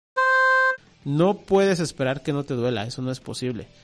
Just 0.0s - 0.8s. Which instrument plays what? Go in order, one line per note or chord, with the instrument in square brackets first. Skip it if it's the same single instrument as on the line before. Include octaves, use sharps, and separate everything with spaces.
[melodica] C5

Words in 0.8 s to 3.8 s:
No puedes esperar que no te duela, eso no es posible.